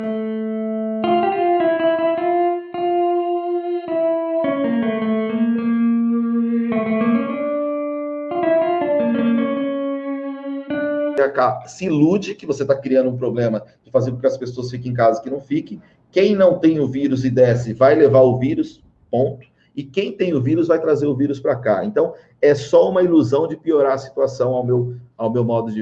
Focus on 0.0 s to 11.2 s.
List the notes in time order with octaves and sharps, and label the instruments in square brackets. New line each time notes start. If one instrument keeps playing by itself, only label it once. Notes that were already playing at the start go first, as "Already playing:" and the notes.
Already playing: [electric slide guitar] A3
F4
G4
F4
E4
E4
E4
F4
F4
E4
C#4
A#3
A3
A3
A#3
A#3
A3
A3
A#3
C#4
D4
F4
E4
F4
D4
A#3
C#4
A#3
C#4
C#4
D4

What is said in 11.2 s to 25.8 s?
acaba, se ilude que você está criando um problema de fazer com que as pessoas fiquem em casa que não fiquem, quem não tem o vírus e desce vai levar o vírus, ponto. E quem tem o vírus vai trazer o vírus para cá. Então, é só uma ilusão de piorar a situação ao meu, ao meu modo de